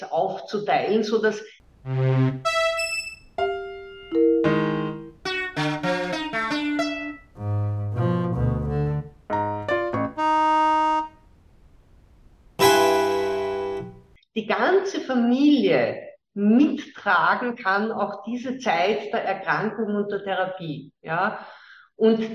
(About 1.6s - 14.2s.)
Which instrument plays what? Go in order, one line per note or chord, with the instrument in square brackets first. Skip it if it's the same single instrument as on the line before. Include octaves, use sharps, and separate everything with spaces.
[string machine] C3
[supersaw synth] E5
E7
[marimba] G4 [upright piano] F5
[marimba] E4 A#4
[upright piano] D#3 G#3
[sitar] F#4
D3
F3
D#4
A3
D4
E5
[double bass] G#2
B2 F3
D2 B2
D3
[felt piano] G#2 A#5
F4 D5
A1 C#6
[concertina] D#4
[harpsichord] G2 E4 B4 G5 G#5 C6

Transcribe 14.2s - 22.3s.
die ganze Familie mittragen kann, auch diese Zeit der Erkrankung und der Therapie. Ja, und